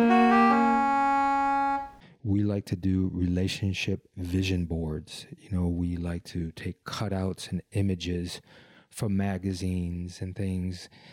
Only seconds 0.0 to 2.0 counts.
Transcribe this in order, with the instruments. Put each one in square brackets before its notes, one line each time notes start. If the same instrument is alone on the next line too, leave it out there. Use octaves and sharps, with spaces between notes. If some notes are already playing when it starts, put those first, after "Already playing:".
Already playing: [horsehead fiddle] A#3
[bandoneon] F#4
G4
C#4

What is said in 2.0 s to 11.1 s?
we like to do relationship vision boards. You know, we like to take cutouts and images from magazines and things,